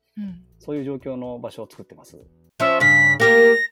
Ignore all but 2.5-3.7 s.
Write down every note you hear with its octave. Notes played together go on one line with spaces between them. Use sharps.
F3 C#4 E5
G2 C#3 B6
A#3 G4 A#4 A#6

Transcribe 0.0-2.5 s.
うん。そういう状況の場所を作ってます。